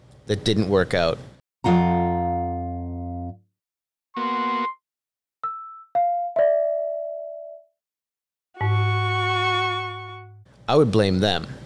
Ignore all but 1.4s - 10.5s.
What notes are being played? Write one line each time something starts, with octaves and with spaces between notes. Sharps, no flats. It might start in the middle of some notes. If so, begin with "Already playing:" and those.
F2 F4 F#5 A#5
A#3 B3 F#4 C6
E6
F5
D5 E5
G#2 F#4 C#6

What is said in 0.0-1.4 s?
that didn't work out,